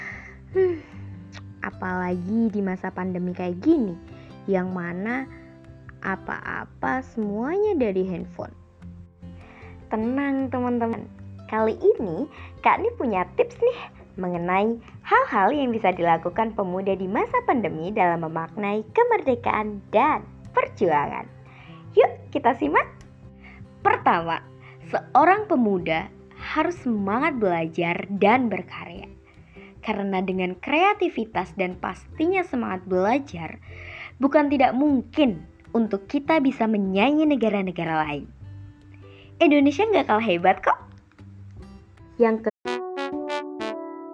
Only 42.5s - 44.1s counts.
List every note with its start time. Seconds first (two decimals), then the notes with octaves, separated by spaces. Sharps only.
42.65 B3 F#4
42.97 C#4
43.12 D4
43.29 D4
43.60 A3 E4